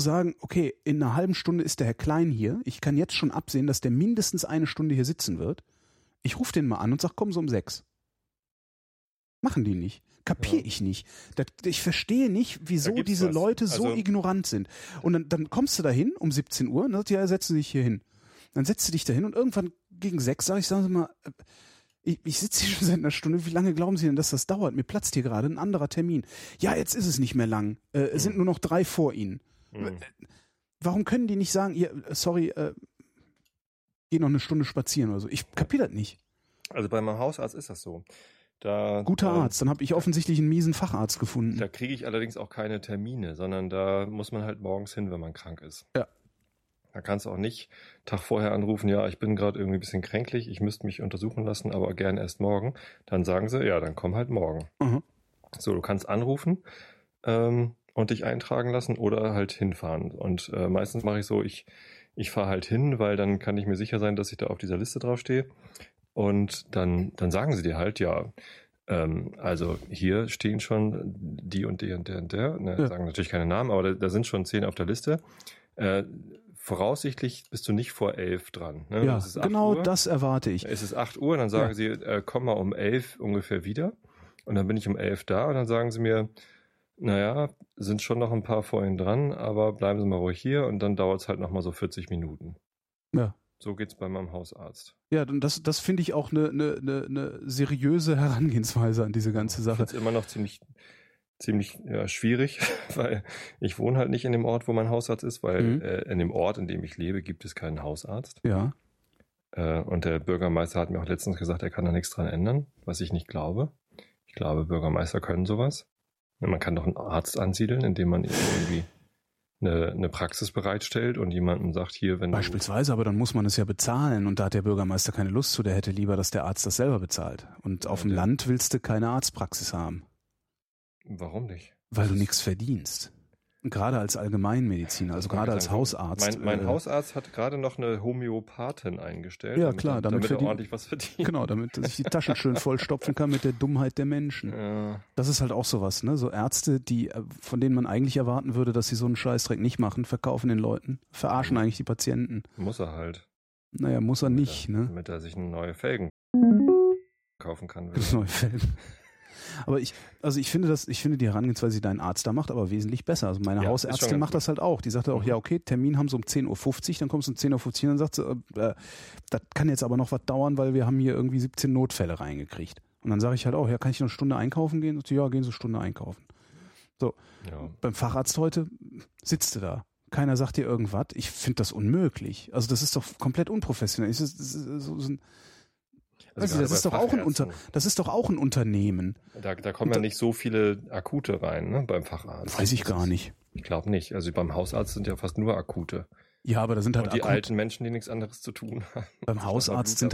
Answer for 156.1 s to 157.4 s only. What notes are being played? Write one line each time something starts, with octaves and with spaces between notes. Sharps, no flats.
B3
A#3
G#3
C#4
F#4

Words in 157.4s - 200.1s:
kaufen kann. Neue Felgen. Aber ich, also ich finde das, ich finde die Herangehensweise, die dein Arzt da macht, aber wesentlich besser. Also meine ja, Hausärztin macht das halt auch. Die sagt auch, mhm. ja, okay, Termin haben sie um 10.50 Uhr, dann kommst du um 10.50 Uhr und dann sagt sie, äh, das kann jetzt aber noch was dauern, weil wir haben hier irgendwie 17 Notfälle reingekriegt. Und dann sage ich halt auch, ja, kann ich noch eine Stunde einkaufen gehen? Und sie, ja, gehen Sie eine Stunde einkaufen. So. Ja. Beim Facharzt heute sitzt du da. Keiner sagt dir irgendwas. Ich finde das unmöglich. Also das ist doch komplett unprofessionell. Das ist, das ist so ein also das ist doch auch ein Unter das ist doch auch ein Unternehmen. Da, da kommen da, ja nicht so viele akute rein, ne, beim Facharzt. Weiß ich gar nicht. Ich glaube nicht. Also beim Hausarzt sind ja fast nur akute. Ja, aber da sind halt Und die akut, alten Menschen, die nichts anderes zu tun haben. Beim Hausarzt sind